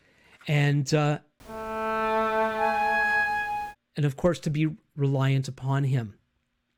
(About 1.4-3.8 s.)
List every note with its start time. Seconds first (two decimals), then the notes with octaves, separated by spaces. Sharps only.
1.51 A3
2.59 G#5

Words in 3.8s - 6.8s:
and of course, to be reliant upon him,